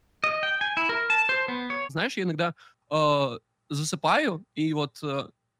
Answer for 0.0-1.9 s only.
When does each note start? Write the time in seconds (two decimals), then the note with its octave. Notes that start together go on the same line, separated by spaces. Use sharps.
0.24 D#5
0.43 G5
0.61 G#5
0.77 E4
0.89 A#4
1.10 A5
1.29 C5
1.48 B3
1.70 C#5